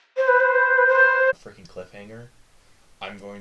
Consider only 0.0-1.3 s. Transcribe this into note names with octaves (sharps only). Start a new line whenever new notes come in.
C5
B4
C5
B4
C5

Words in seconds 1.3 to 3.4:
freaking cliffhanger, I'm going